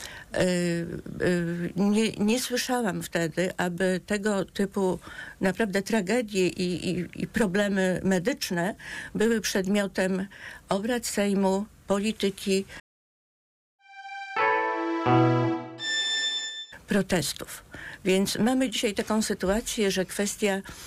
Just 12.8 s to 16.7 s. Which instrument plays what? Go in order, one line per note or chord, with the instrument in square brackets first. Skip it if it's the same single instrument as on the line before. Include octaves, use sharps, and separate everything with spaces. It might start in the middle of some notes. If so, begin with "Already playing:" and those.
[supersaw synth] G5
[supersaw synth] E4 [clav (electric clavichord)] A4 B4 C#5
[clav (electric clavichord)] B2
[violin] A6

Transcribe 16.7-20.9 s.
protestów. Więc mamy dzisiaj taką sytuację, że kwestia